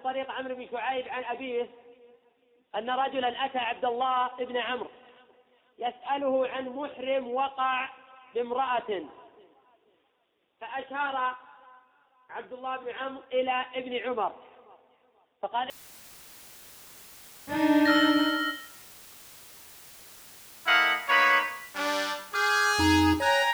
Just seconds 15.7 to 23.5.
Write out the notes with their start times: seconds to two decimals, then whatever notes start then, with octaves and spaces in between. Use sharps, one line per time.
17.48 D4 D#4
17.86 E6 F6 A#6
20.67 A3 E4 A#4 D#5 F5 F#5
21.09 A#3 B3 D#4 B4 C#5 B5
21.75 G3 D4
22.34 G#4 D6 F6 G6
22.78 F2 D#4 A#5
23.20 C#5 G5 G#5 A#5 F#6